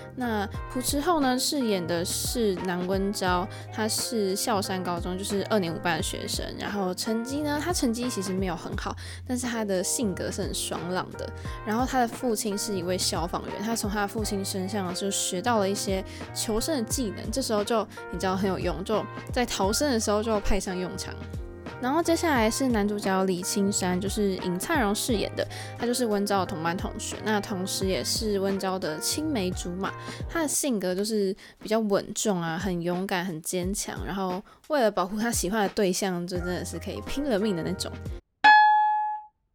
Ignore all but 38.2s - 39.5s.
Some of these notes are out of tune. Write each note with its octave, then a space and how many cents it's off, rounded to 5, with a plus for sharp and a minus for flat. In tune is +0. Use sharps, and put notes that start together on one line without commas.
G#5 +40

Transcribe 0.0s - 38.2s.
那朴持厚呢饰演的是南温昭，他是校山高中就是二年五班的学生，然后成绩呢，他成绩其实没有很好，但是他的性格是很爽朗的，然后他的父亲是一位消防员，他从他的父亲身上就学到了一些求生的技能，这时候就你知道很有用，就在逃生的时候就派上用场。然后接下来是男主角李青山，就是尹灿荣饰演的，他就是温昭的同班同学，那同时也是温昭的青梅竹马。他的性格就是比较稳重啊，很勇敢，很坚强，然后为了保护他喜欢的对象，就真的是可以拼了命的那种。